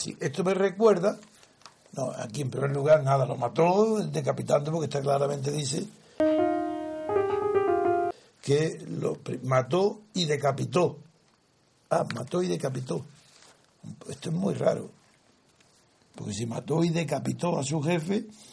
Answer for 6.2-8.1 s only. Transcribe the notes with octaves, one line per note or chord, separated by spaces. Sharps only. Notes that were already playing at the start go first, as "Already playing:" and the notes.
Already playing: D#4
F4
G#4
G4
G#4
G#4
G4
F4
F4